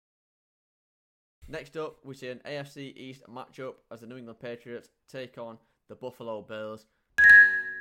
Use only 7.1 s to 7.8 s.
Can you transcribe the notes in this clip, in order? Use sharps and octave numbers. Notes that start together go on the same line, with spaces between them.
G#6
A#6
G#6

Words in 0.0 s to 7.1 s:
Next up, we see an AFC East matchup as the New England Patriots take on the Buffalo Bills.